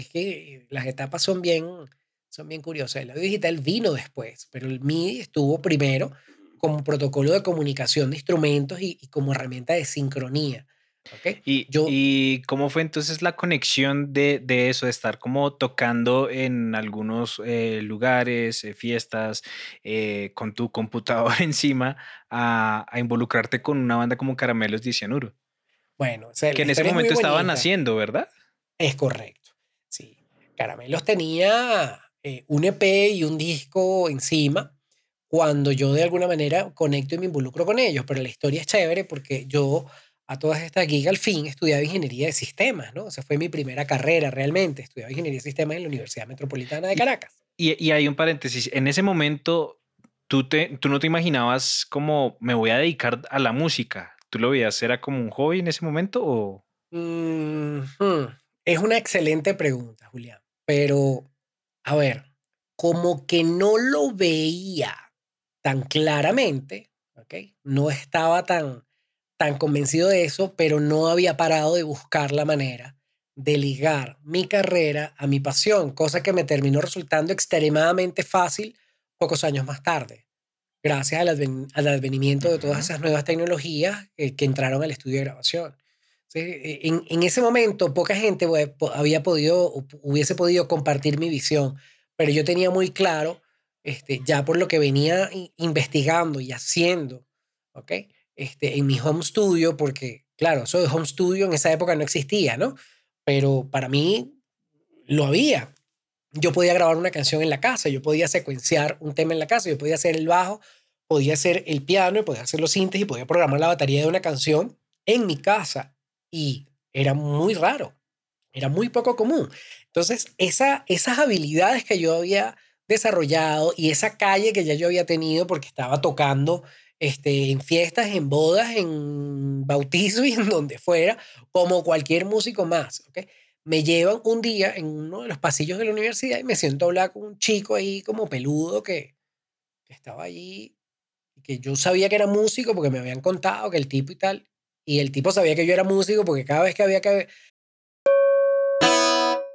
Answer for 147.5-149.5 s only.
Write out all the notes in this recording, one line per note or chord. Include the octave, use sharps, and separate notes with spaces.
C#5
B3 E4